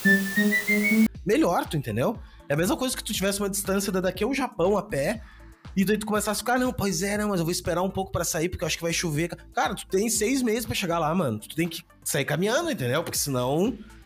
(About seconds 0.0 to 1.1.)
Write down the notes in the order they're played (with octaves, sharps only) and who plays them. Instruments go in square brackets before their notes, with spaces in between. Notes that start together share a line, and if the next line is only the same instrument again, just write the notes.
[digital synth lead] G3 [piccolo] A6
[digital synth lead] G#3 [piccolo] A#6
[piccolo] B6
[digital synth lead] G#3 [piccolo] C7
[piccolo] C#7
[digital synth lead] A3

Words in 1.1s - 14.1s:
melhor, tu entendeu? É a mesma coisa que tu tivesse uma distância daqui ao Japão a pé e daí tu começar a ficar, não, pois é, não, mas eu vou esperar um pouco para sair porque eu acho que vai chover. Cara, tu tem seis meses para chegar lá, mano. Tu tem que sair caminhando, entendeu? Porque senão